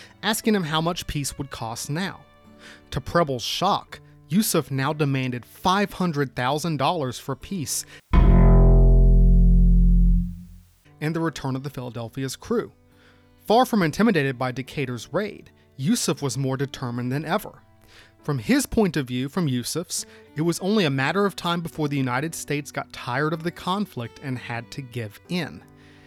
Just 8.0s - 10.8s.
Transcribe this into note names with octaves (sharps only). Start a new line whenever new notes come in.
F1 F3